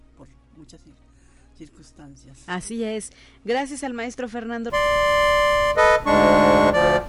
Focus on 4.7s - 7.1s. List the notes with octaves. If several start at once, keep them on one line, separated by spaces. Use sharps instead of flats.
D5 C6
A4 B4 D#5
D2 G#2 G#3 D4 C#6
D2 F3 D5